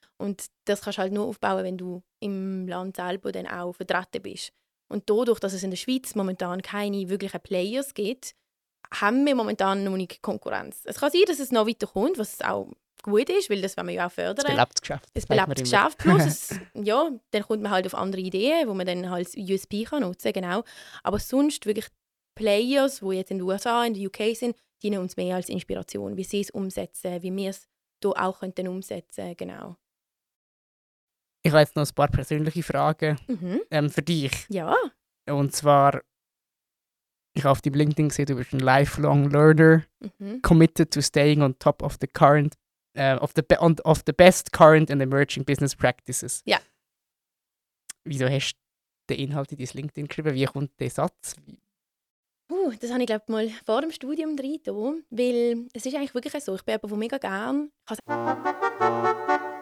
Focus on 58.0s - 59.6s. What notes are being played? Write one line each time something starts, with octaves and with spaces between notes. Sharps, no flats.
A#2 D4
C4 D#4
D4 F#4
G4 A#4
A#2 F#4 A4
F#4 A4
D4 F#4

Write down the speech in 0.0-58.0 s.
Und das kannst du halt nur aufbauen, wenn du im Land selber dann auch vertreten bist. Und dadurch, dass es in der Schweiz momentan keine wirklichen Players gibt, haben wir momentan noch nicht Konkurrenz. Es kann sein, dass es noch weiter kommt, was auch gut ist, weil das wollen wir ja auch fördern. Es belebt das Geschäft. Es belebt das Geschäft. Plus, es, ja, dann kommt man halt auf andere Ideen, wo man dann halt USP kann nutzen genau. Aber sonst wirklich Players, die jetzt in den USA, in der UK sind, dienen uns mehr als Inspiration, wie sie es umsetzen, wie wir es hier auch könnten umsetzen genau. Ich habe jetzt noch ein paar persönliche Fragen mhm. ähm, für dich. Ja. Und zwar, ich auf dem LinkedIn gesehen, du bist ein Lifelong Learner, mhm. committed to staying on top of the current äh, of, the on, of the best current and emerging business practices. Ja. Wieso hast du den Inhalt in dein LinkedIn geschrieben? Wie kommt der Satz? Uh, das habe ich glaube mal vor dem Studium drin weil es ist eigentlich wirklich so, ich bin jemand, der mega gern, ich habe es